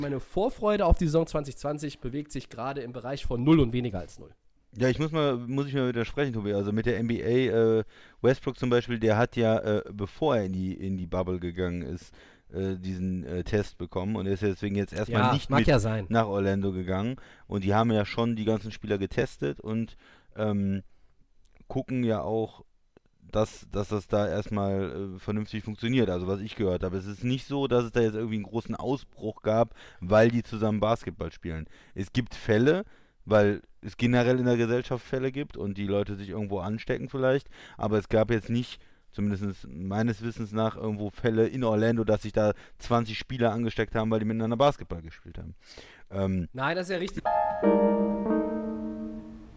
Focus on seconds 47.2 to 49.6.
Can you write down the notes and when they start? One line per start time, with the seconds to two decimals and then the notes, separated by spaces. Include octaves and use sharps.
47.25 D#5 F5 G#5 A5
47.63 G3 G#3 D#4 E4 A#4 D5
48.26 A3 D#4